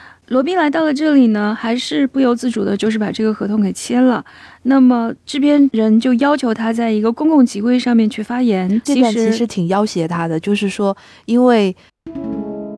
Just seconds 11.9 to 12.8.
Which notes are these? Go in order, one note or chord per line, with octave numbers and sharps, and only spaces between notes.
E4
C#4
A3
G#3